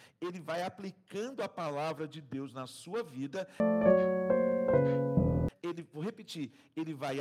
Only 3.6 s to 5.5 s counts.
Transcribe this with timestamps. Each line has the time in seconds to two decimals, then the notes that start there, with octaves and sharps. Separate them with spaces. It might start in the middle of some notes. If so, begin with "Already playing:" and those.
Already playing: F3 A3 D5
3.81 D5
3.86 F#3 C#5
4.29 A#3 C5
4.68 C5
4.73 C#3 B4
5.17 E1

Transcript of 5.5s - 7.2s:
Ele, vou repetir, ele vai